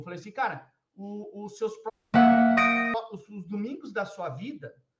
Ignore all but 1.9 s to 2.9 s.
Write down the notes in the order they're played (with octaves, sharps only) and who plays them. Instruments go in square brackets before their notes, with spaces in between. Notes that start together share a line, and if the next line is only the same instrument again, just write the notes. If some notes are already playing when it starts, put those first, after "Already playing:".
[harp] A#3 E5 F#5
D#6 G6 A#6 C#7 D7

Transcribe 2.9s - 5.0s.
os, os domingos da sua vida